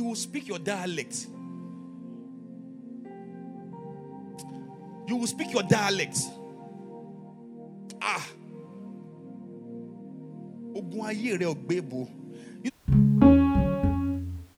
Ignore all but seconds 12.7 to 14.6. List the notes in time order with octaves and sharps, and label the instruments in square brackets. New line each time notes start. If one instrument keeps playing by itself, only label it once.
[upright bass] C#3 G#3
[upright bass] E2 [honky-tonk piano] C#4
[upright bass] D3 F#3
F2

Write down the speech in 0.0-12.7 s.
will speak your dialect. You will speak your dialect. Ah. You